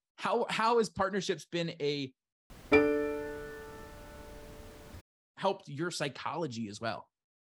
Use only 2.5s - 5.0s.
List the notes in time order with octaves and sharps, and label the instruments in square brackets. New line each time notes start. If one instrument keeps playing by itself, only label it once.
[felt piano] D4 A4 D7